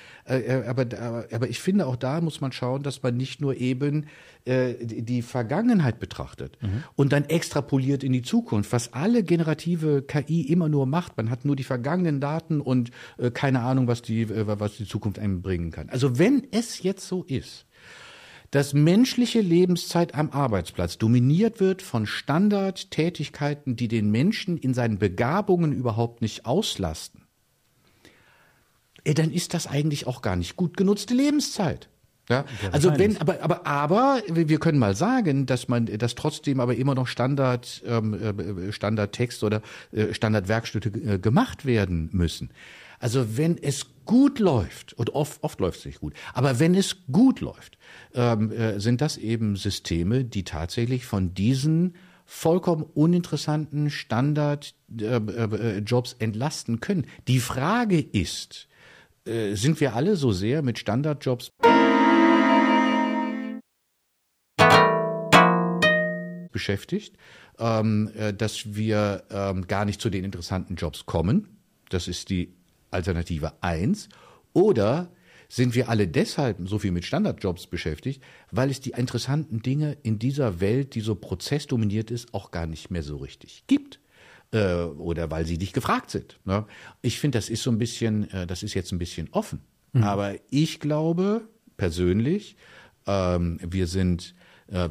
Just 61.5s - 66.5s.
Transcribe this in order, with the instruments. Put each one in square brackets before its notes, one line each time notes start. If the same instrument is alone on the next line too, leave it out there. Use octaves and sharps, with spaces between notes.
[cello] A3 C4 [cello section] C#4 E4 [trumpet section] D#4 [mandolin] A#4
[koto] E3 A3 B3
G3 A3 A#4
F3 A#3 E4 F#4
D#5